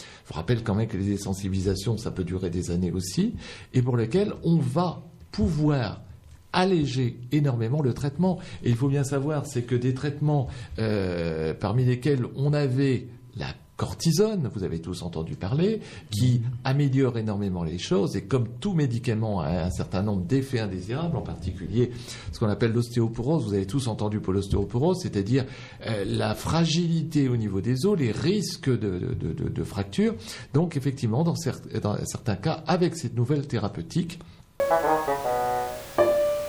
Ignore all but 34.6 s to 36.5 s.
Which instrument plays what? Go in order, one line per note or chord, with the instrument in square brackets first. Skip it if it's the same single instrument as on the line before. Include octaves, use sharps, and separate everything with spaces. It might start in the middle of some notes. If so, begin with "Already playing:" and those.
Already playing: [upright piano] C#5
[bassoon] E3
D3
D#3
C#3
B2
[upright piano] D5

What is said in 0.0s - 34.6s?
Je vous rappelle quand même que les désensibilisations, ça peut durer des années aussi, et pour lesquelles on va pouvoir alléger énormément le traitement. Et il faut bien savoir, c'est que des traitements euh, parmi lesquels on avait la cortisone, vous avez tous entendu parler, qui améliore énormément les choses. Et comme tout médicament a un certain nombre d'effets indésirables, en particulier ce qu'on appelle l'ostéoporose, vous avez tous entendu pour l'ostéoporose, c'est-à-dire euh, la fragilité au niveau des os, les risques de, de, de, de- fractures. Donc effectivement, dans certains cas, avec cette nouvelle thérapeutique,